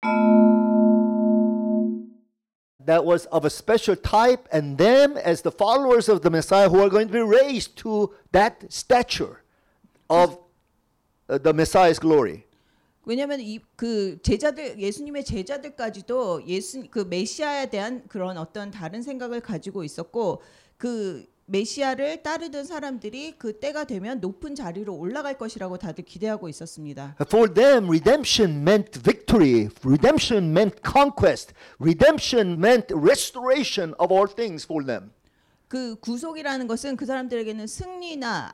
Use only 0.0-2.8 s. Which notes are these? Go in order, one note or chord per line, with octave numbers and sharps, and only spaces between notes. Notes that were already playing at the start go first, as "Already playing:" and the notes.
A3 B3 F4 D#5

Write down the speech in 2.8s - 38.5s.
that was of a special type, and them as the followers of the Messiah who are going to be raised to that stature of uh, the Messiah's glory. 왜냐하면 이그 제자들 예수님의 제자들까지도 예수 그 메시아에 대한 그런 어떤 다른 생각을 가지고 있었고 그 메시아를 따르던 사람들이 그 때가 되면 높은 자리로 올라갈 것이라고 다들 기대하고 있었습니다. For them, redemption meant victory. Redemption meant conquest. Redemption meant restoration of all things for them. 그 구속이라는 것은 그 사람들에게는 승리나